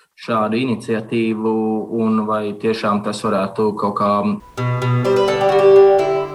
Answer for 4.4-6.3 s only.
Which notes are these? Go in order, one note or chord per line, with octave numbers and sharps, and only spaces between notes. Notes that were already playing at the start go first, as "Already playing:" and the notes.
Already playing: B4
B2
B2
G3 C5
B4
D3 A4
G4
G3 F#4
G4
D3
D3 E4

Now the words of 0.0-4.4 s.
šādu iniciatīvu, un vai tiešām tas varētu kaut kā